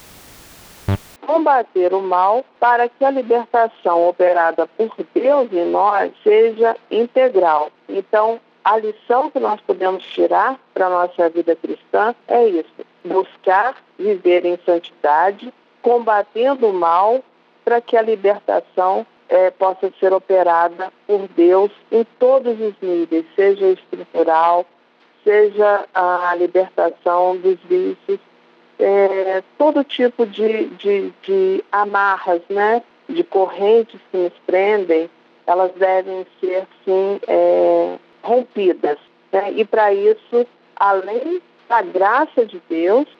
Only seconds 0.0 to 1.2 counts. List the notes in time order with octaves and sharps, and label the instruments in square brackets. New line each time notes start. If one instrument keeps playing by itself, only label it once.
[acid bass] G2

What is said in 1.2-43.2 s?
combater o mal para que a libertação operada por Deus em nós seja integral. Então, a lição que nós podemos tirar para a nossa vida cristã é isso: buscar viver em santidade, combatendo o mal para que a libertação é, possa ser operada por Deus em todos os níveis, seja estrutural, seja a libertação dos vícios, é, todo tipo de, de, de amarras, né, de correntes que nos prendem, elas devem ser, sim, é, rompidas. Né? E para isso, além da graça de Deus,